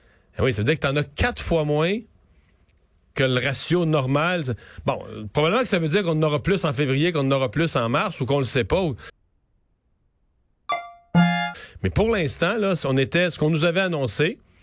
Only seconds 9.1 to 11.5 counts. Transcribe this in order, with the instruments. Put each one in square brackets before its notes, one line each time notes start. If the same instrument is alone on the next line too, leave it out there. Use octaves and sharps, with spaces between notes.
[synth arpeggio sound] F5 D6
[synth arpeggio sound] F3 [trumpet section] D5 F5 G#5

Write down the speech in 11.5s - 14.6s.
Mais pour l'instant, là, on était, ce qu'on nous avait annoncé,